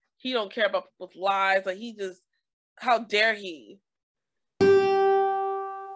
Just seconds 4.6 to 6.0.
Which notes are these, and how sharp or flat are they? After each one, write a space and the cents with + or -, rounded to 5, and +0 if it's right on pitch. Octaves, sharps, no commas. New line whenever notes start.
G4 -10